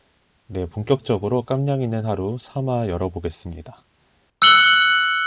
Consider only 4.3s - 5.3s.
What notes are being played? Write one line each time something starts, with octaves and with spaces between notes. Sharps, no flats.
E6 F#6 C#7 F#7 G7